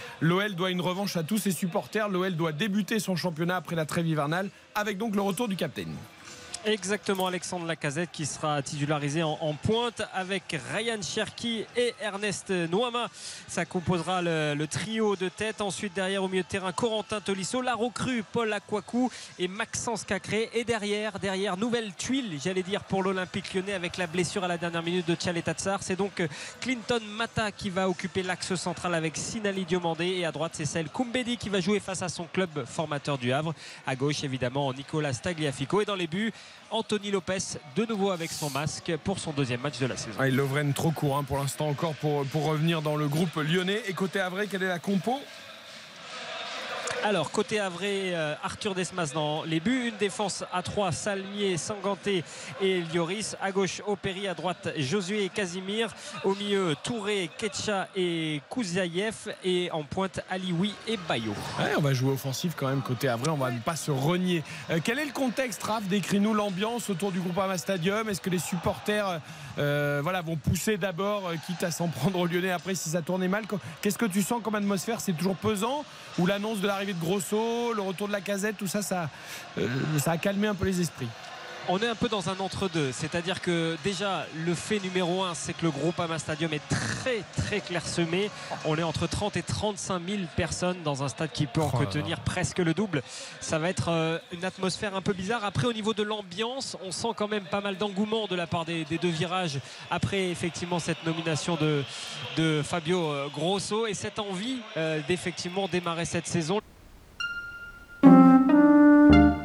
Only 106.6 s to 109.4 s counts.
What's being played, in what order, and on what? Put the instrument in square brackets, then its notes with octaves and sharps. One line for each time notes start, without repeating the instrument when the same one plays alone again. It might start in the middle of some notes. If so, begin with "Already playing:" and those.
[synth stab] F6
[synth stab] F3 G3 C#4 [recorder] C4
[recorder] D4 [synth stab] D#4
[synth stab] D#2 G#3 F5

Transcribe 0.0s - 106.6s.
l'OL doit une revanche à tous ses supporters. L'OL doit débuter son championnat après la trêve hivernale, avec donc le retour du capitaine. Exactement, Alexandre Lacazette qui sera titularisé en, pointe avec Ryan Cherki et Ernest Noama. Ça composera le, trio de tête. Ensuite, derrière au milieu de terrain, Corentin Tolisso, la recrue Paul Aquacou et Maxence Cacré. Et derrière, derrière, nouvelle tuile, j'allais dire, pour l'Olympique lyonnais avec la blessure à la dernière minute de Tchaleta Tsar. C'est donc Clinton Mata qui va occuper l'axe central avec Sinali Diomandé. Et à droite, c'est celle Koumbedi qui va jouer face à son club formateur du Havre. À gauche, évidemment, Nicolas Stagliafico. Et dans les buts, Anthony Lopez, de nouveau avec son masque pour son deuxième match de la saison. Ah, il Lovren trop court hein, pour l'instant encore pour, pour revenir dans le groupe lyonnais. Et côté Havre, quelle est la compo? Alors, côté Havre, euh, Arthur Desmas dans les buts. Une défense à 3, Salmier, Sanganté et Lioris. À gauche, Opéry. À droite, Josué et Casimir. Au milieu, Touré, Ketcha et Kouziaïev. Et en pointe, Alioui et Bayo. On va jouer offensif quand même côté Havre, on va ne pas se renier. Euh, quel est le contexte, Raph? Décris-nous l'ambiance autour du Groupama Stadium. Est-ce que les supporters euh, voilà, vont pousser d'abord, quitte à s'en prendre au Lyonnais après si ça tournait mal? Qu'est-ce que tu sens comme atmosphère? C'est toujours pesant? Ou l'annonce de l'arrivée de Grosso, le retour de la casette, tout ça, ça, euh, ça a calmé un peu les esprits On est un peu dans un entre-deux. C'est-à-dire que déjà, le fait numéro un, c'est que le groupe Ama Stadium est très, très clairsemé. On est entre 30 et 35 000 personnes dans un stade qui peut en Oh là contenir presque le double. Ça va être euh, une atmosphère un peu bizarre. Après, au niveau de l'ambiance, on sent quand même pas mal d'engouement de la part des, des deux virages après effectivement cette nomination de, de Fabio euh, Grosso et cette envie euh, d'effectivement démarrer cette saison.